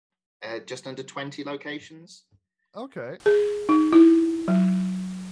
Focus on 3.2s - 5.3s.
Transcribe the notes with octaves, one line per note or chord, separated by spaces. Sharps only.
G#4
D#4
E4
F#3